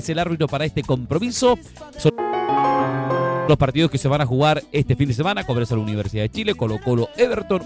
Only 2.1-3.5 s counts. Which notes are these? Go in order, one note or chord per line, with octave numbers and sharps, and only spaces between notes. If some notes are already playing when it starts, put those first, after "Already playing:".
Already playing: A#3
F4 G#4
F#4 F#5
C#3 G#4 G#5
C#6
C5 C6
C3
F3 C5 C6